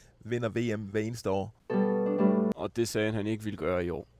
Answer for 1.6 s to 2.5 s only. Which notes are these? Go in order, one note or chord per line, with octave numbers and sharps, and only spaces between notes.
B2 G3 A4
D4
A2 G3 D4